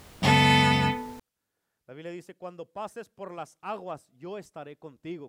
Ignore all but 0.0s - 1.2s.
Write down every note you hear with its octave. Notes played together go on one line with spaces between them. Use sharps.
C#2 F#2 B3 A4